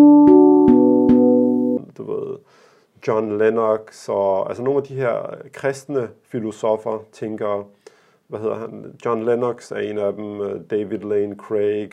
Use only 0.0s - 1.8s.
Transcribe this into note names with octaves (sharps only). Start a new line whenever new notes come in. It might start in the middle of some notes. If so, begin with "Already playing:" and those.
Already playing: D4
F#4
B3
B3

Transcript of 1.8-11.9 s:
du ved, John Lennox, og altså nogle af de her kristne filosofer, tænkere, hvad hedder han, John Lennox er en af dem, øh, David Lane Craig.